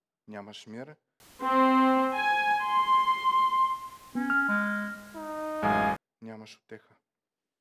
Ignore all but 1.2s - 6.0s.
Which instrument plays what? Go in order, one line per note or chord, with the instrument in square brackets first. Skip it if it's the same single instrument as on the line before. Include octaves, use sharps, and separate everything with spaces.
[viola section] C4
G#5
C6
[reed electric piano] B3 [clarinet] C#4
[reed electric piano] F6
[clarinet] G#3
[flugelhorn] D#4
[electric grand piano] A1 F#2 G#3 [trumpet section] D#5 F5 G#5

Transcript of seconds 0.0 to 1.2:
нямаш мир,